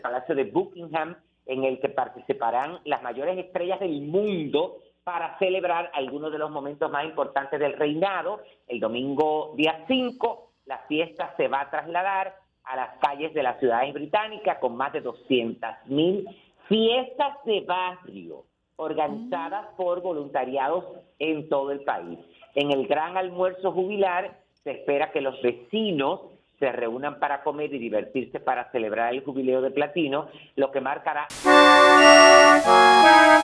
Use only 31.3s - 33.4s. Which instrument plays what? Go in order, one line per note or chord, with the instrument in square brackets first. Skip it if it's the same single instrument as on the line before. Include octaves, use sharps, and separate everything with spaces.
[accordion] D4 F#4 [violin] C5 A5
[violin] E5 F7
[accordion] F#3 A#3 [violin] G#5
[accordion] D#4 E4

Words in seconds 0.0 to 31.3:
Palacio de Buckingham en el que participarán las mayores estrellas del mundo para celebrar algunos de los momentos más importantes del reinado. El domingo día 5, la fiesta se va a trasladar a las calles de las ciudades británicas con más de 200 mil fiestas de barrio organizadas por voluntariados en todo el país. En el gran almuerzo jubilar se espera que los vecinos se reúnan para comer y divertirse para celebrar el jubileo de platino, lo que marcará